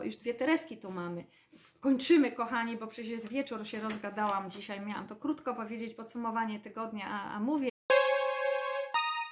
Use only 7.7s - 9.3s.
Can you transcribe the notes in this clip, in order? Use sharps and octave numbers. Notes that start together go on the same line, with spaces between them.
C5 C#5 G#5
A#5 D#6